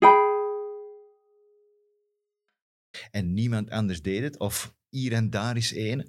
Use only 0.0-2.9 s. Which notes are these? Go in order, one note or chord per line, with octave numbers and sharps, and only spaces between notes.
G#4 G5 B5